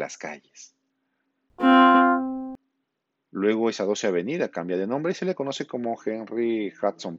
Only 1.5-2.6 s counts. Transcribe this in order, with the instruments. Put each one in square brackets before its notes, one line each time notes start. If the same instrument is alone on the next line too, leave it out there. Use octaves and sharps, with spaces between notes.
[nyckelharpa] C4 [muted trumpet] F4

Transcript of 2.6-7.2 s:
Luego esa 12 avenida cambia de nombre y se le conoce como Henry Hudson